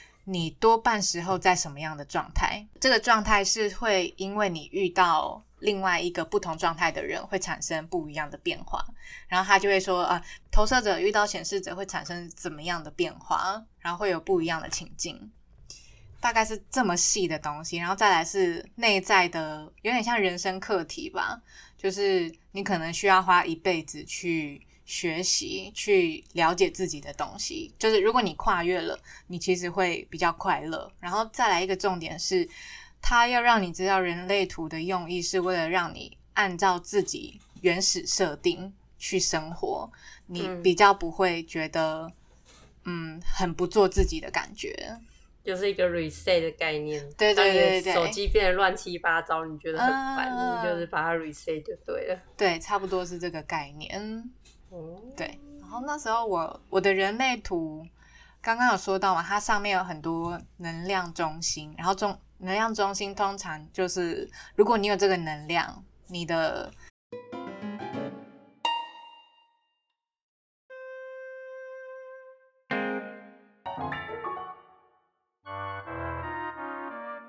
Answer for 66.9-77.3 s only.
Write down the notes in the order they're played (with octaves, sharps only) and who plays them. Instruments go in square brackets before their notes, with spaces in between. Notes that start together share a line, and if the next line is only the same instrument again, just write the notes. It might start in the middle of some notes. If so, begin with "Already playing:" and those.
[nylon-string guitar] B4
[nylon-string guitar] C4 [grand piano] F4 B5
[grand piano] G3
[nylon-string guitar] G#3
[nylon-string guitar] C3 F4 G4 [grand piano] G5 G#5
[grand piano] C#3 A3 D4 [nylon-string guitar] G3 B3 C#4
[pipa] A#5
[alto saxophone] C5
[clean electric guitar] G#3 C4 [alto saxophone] A#3
[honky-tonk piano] C#5 E5 F#5 G5 A5 A#5
G1 F2 F4 F#5 G#5 C6
E6 A6 B6 C#7 D7 F7
A4 A#4
F#4 G#5 C#6 D6
F#5
[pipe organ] G2 D4 C#6 F#6
E2 B2 E4 C5
D#4 F4 A#5
C#4 D#4 F4
A#3 D5